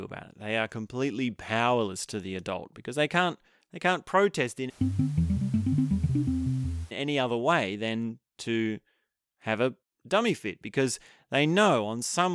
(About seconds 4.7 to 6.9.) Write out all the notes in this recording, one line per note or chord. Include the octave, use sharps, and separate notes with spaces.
G2 C4
D3 C4
E2 E3
G3
C3
G3
G2 A3
C4
D3
C4
E2 G3
D3
C3
D4
E2 C4
C3
E2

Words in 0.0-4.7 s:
about it. They are completely powerless to the adult because they can't they can't protest in